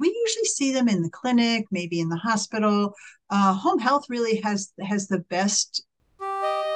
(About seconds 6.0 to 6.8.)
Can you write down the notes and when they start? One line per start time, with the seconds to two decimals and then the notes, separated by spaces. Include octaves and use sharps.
6.21 G4
6.43 D#5